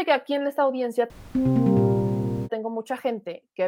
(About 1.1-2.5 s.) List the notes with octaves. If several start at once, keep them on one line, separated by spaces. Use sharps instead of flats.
C4
C3
A#3
G3
A#2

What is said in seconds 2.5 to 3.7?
tengo mucha gente que